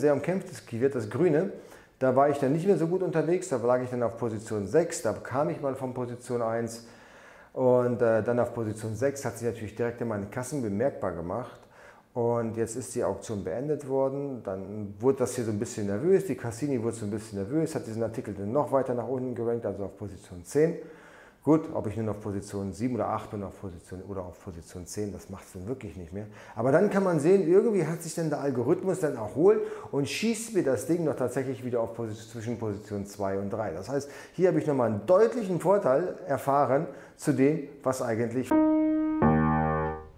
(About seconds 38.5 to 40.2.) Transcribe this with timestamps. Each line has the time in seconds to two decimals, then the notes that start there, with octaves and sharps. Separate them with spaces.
38.51 D#4
39.22 D#2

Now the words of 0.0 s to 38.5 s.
sehr umkämpftes Keyword, das grüne. Da war ich dann nicht mehr so gut unterwegs, da lag ich dann auf Position 6, da kam ich mal von Position 1 und äh, dann auf Position 6 hat sich natürlich direkt in meinen Kassen bemerkbar gemacht. Und jetzt ist die Auktion beendet worden. Dann wurde das hier so ein bisschen nervös. Die Cassini wurde so ein bisschen nervös, hat diesen Artikel dann noch weiter nach unten gerankt, also auf Position 10. Gut, ob ich nun auf Position 7 oder 8 bin auf Position, oder auf Position 10, das macht es dann wirklich nicht mehr. Aber dann kann man sehen, irgendwie hat sich dann der Algorithmus dann erholt und schießt mir das Ding noch tatsächlich wieder auf Position, zwischen Position 2 und 3. Das heißt, hier habe ich nochmal einen deutlichen Vorteil erfahren zu dem, was eigentlich